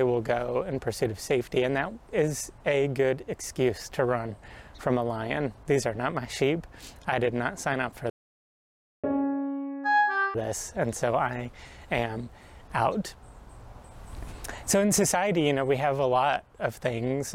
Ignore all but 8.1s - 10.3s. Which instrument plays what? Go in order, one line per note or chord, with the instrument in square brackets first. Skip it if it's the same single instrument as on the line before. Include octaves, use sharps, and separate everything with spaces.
[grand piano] C#4
[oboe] G#5
G4